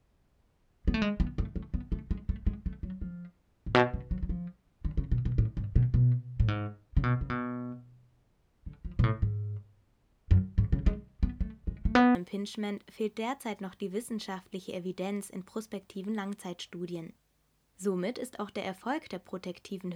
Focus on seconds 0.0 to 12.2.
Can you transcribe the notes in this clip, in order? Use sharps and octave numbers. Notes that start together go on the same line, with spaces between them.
B3
A3
G#3
B3
A3
A3
B3
A3
G#3
A3
G#3
A3
F#3
F3
A2
B2
C#3
F#3
F#3
F3
D3
C#3
B2
B2
A2
G#2
B2
B2
A2
G#2
C#3
B2
C#3
B2
D3
F3
B2
A2
G#2
F#2
G#2
C#3
G#3
B3
A3
G#3
A3
B3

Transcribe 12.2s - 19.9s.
Impingement fehlt derzeit noch die wissenschaftliche Evidenz in prospektiven Langzeitstudien Somit ist auch der Erfolg der protektiven